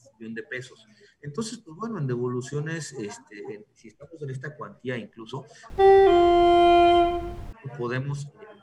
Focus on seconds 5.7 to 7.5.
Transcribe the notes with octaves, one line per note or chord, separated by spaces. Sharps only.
G4
F4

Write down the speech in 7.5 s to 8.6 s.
podemos,